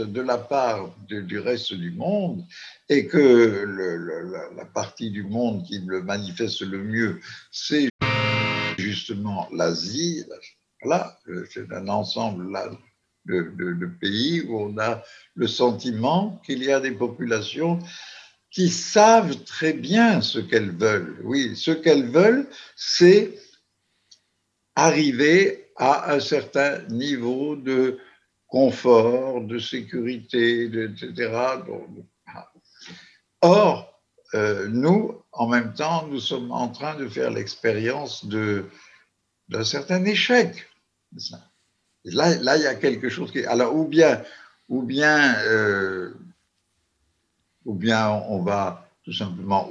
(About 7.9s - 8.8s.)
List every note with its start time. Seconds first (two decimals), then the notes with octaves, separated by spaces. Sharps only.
8.02 A2 C3 E3 G#3 C5 A#5 D6